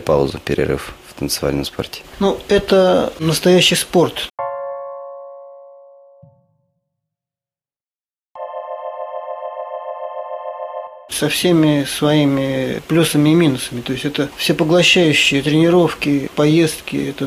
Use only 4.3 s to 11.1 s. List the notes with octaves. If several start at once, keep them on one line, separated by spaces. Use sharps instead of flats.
C#5 F5 A5 C6 C#6
C5 D5 D#5 F5 A5 C6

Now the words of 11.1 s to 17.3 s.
со всеми своими плюсами и минусами. То есть это всепоглощающие тренировки, поездки, это,